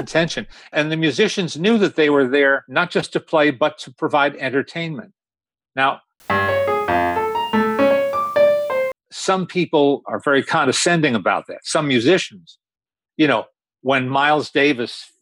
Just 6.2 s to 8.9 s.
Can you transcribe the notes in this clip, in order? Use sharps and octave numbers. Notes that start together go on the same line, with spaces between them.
G2
C#5
G#4
F2
A4
A#5
A3
C#4
C#5
D6
D5
C5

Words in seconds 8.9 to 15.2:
some people are very condescending about that. Some musicians, you know, when Miles Davis